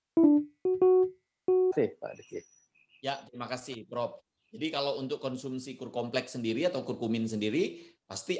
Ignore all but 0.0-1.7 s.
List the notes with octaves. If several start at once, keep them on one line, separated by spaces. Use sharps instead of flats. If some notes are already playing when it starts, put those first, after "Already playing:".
E4
D4
F#4
F#4
F#4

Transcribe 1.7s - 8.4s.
kasih Pak Diki. Ya, terima kasih Prof. Jadi kalau untuk konsumsi kur kompleks sendiri atau kurkumin sendiri pasti